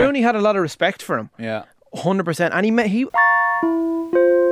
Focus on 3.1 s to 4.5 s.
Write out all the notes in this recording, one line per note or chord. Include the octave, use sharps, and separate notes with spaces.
F5 A#5 C#6 A6
E4
F4 C5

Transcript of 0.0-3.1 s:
Rooney had a lot of respect for him, Yeah. hundred percent, and he ma- he.